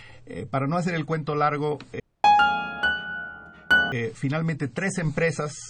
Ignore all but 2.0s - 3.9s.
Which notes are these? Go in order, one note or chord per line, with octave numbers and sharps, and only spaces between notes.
G#5
F6
F#6
F#6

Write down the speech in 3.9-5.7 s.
finalmente tres empresas